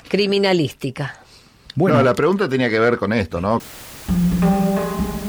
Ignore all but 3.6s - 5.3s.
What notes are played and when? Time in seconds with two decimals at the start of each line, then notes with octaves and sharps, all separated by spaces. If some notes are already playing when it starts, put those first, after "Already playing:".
4.08 F3
4.31 F3
4.42 G3
4.76 G#3
4.99 G#3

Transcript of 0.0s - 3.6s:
Criminalística. Bueno, No, la pregunta tenía que ver con esto, ¿no?